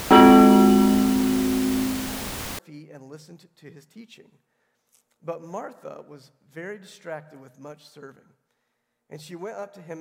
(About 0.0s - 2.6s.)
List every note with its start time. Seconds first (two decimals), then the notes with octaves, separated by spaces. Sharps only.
0.11 G#3 C4 F#4 F#7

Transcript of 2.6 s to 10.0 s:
feet and listened to his teaching. But Martha was very distracted with much serving. And she went up to him